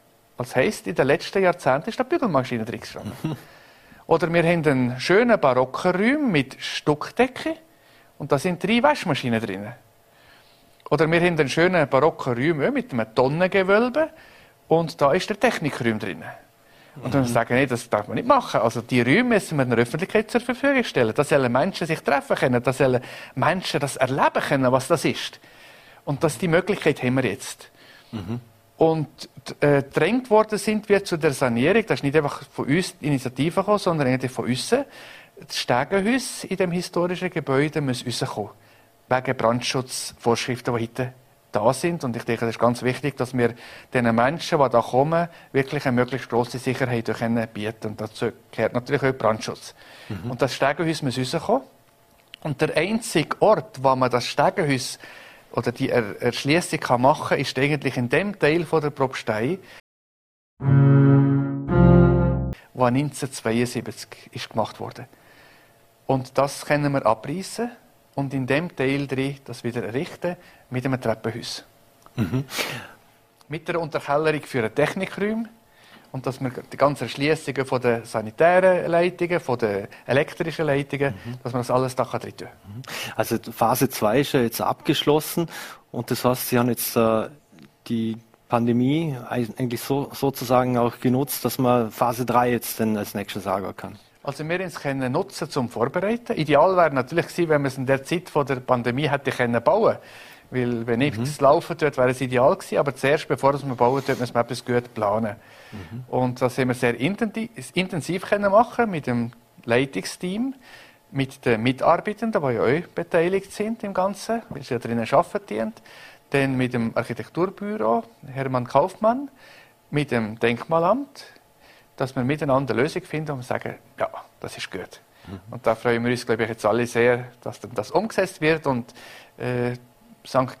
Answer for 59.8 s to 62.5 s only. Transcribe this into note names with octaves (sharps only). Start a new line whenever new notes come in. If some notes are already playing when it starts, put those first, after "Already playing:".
A#2 C#3
C2 F3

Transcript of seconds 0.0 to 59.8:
Das heisst, in den letzten Jahrzehnten ist da Bügelmaschine drin gestanden. Oder wir haben einen schönen barocken Raum mit Stuckdecke und da sind drei Waschmaschinen drin. Oder wir haben einen schönen barocken Raum mit einem Tonnengewölbe und da ist der Technikraum drin. Und dann sagen, nee, das darf man nicht machen. Also die Räume müssen wir der Öffentlichkeit zur Verfügung stellen. Da sollen Menschen sich treffen können, da sollen Menschen das erleben können, was das ist. Und das die Möglichkeit haben wir jetzt. Mhm. Und äh, drängt worden sind wir zu der Sanierung, das ist nicht einfach von uns die Initiative gekommen, sondern eigentlich von uns. Das Stegenhaus in dem historischen Gebäude muss rauskommen. Wegen Brandschutzvorschriften, die heute da sind. Und ich denke, das ist ganz wichtig, dass wir den Menschen, die da kommen, wirklich eine möglichst grosse Sicherheit können bieten Und dazu gehört natürlich auch Brandschutz. Mhm. Und das Stegenhaus muss rauskommen. Und der einzige Ort, wo man das Stegenhaus oder die er Erschließung machen kann, ist eigentlich in dem Teil von der Propstei,